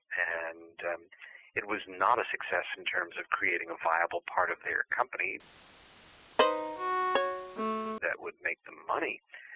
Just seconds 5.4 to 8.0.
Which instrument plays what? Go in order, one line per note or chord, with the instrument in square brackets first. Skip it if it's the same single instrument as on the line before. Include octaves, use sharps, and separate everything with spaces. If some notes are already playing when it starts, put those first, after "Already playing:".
[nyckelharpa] D#4 [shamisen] B4 C5 D#5
[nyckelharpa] F#4
[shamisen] C#5
[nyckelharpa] A3